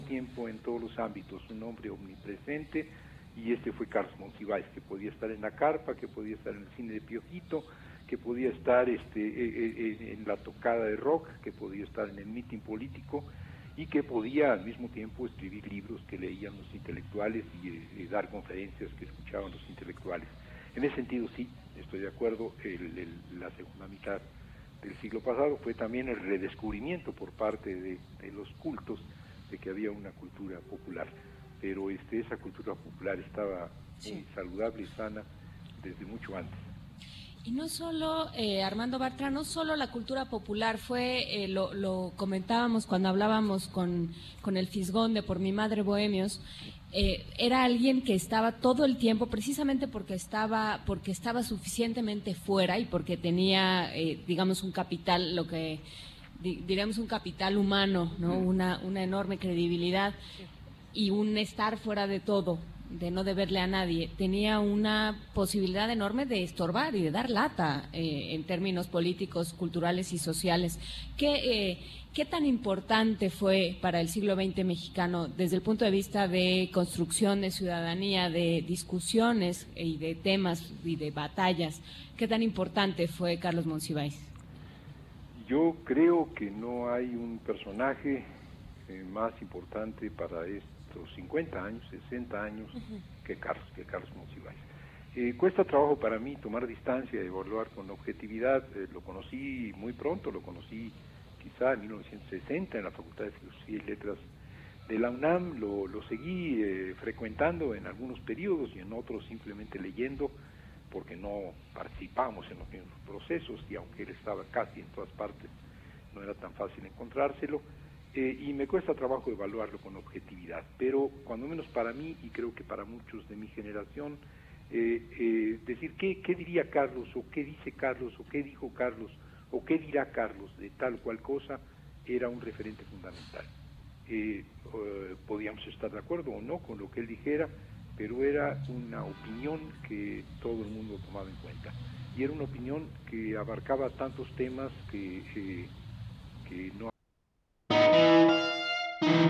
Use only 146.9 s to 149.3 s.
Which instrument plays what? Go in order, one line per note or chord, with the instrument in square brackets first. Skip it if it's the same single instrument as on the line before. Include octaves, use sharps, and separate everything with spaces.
[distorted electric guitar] B3 D#4 [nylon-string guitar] D#5
[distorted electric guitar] E3
F5
E3 D#4